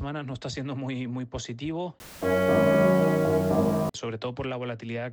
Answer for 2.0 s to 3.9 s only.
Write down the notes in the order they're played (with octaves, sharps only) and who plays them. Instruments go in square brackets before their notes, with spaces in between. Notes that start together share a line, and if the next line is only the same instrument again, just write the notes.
[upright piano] F#2 [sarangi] C#4
[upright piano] G#1
F#3
D#3
F#2
G#1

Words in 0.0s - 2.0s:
semanas no está siendo muy, muy positivo,